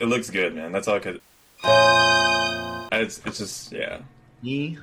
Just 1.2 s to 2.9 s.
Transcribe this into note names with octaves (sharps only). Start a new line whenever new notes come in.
F2 A#2 C#5 E5 G#5 C6 D#6 G6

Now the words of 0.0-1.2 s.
it looks good, man. That's all. Could,